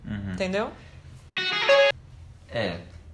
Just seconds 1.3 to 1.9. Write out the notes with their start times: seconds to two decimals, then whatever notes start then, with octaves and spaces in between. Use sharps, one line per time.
1.38 F#4
1.53 G#4
1.62 A4
1.69 G#4 C#5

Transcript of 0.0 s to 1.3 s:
Uhum. entendeu?